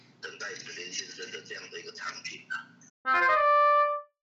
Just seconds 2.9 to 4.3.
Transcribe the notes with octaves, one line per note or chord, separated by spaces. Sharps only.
C4
F4
C5
D#5
D5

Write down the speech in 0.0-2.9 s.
等待石莲先生的这样的一个场景啊。